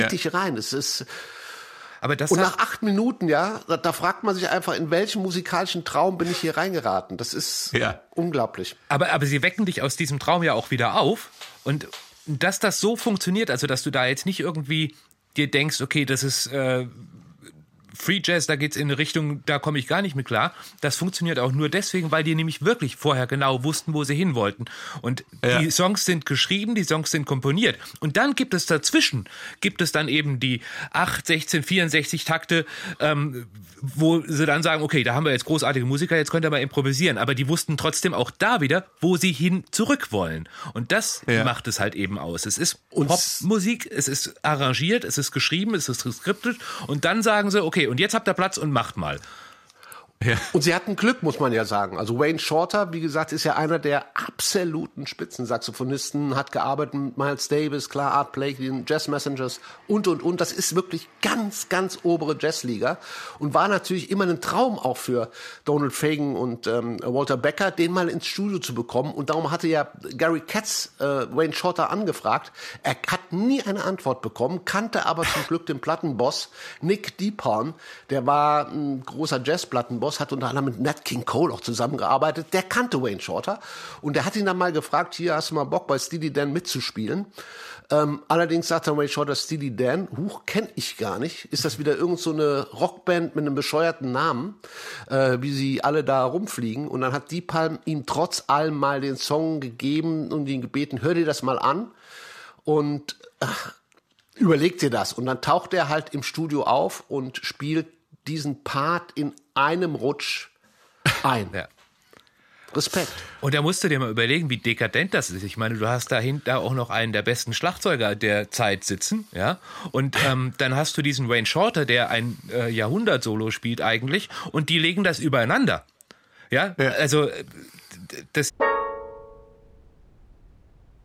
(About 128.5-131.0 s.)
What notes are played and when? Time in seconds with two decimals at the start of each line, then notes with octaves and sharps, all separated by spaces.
128.60 A4 A#4 C#5 D#5 A#5 C#6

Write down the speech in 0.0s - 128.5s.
Ja. dich rein. Es ist Aber das und nach acht Minuten, ja, da, fragt man sich einfach, in welchen musikalischen Traum bin ich hier reingeraten? Das ist Ja. unglaublich. Aber, aber sie wecken dich aus diesem Traum ja auch wieder auf. Und dass das so funktioniert, also dass du da jetzt nicht irgendwie dir denkst, okay, das ist äh, Free Jazz, da geht's in eine Richtung, da komme ich gar nicht mit klar. Das funktioniert auch nur deswegen, weil die nämlich wirklich vorher genau wussten, wo sie hin wollten. Und Ja. die Songs sind geschrieben, die Songs sind komponiert. Und dann gibt es dazwischen, gibt es dann eben die 8, 16, 64 Takte, ähm, wo sie dann sagen, okay, da haben wir jetzt großartige Musiker, jetzt könnt ihr mal improvisieren. Aber die wussten trotzdem auch da wieder, wo sie hin zurück wollen. Und das Ja. macht es halt eben aus. Es ist Popmusik, es ist arrangiert, es ist geschrieben, es ist geskriptet. Und dann sagen sie, okay, und jetzt habt ihr Platz und macht mal. Ja. Und sie hatten Glück, muss man ja sagen. Also Wayne Shorter, wie gesagt, ist ja einer der absoluten Spitzensaxophonisten, hat gearbeitet mit Miles Davis, klar, Art Blakey, den Jazz Messengers und, und, und. Das ist wirklich ganz, ganz obere Jazzliga und war natürlich immer ein Traum auch für Donald Fagen und ähm, Walter Becker, den mal ins Studio zu bekommen. Und darum hatte ja Gary Katz äh, Wayne Shorter angefragt. Er hat nie eine Antwort bekommen, kannte aber zum Glück den Plattenboss Nick Deepon. Der war ein großer Jazzplattenboss, hat unter anderem mit Nat King Cole auch zusammengearbeitet. Der kannte Wayne Shorter und der hat ihn dann mal gefragt, hier hast du mal Bock bei Steely Dan mitzuspielen. Ähm, allerdings sagt dann Wayne Shorter, Steely Dan, huch, kenn ich gar nicht. Ist das wieder irgend so eine Rockband mit einem bescheuerten Namen, äh, wie sie alle da rumfliegen? Und dann hat Deep Palm ihm trotz allem mal den Song gegeben und ihn gebeten, hör dir das mal an und ach, überleg dir das. Und dann taucht er halt im Studio auf und spielt diesen Part in einem Rutsch ein. Ja. Respekt. Und da musst du dir mal überlegen, wie dekadent das ist. Ich meine, du hast dahinter auch noch einen der besten Schlagzeuger der Zeit sitzen, ja. Und ähm, dann hast du diesen Wayne Shorter, der ein äh, Jahrhundert-Solo spielt eigentlich, und die legen das übereinander. Ja, Ja. also das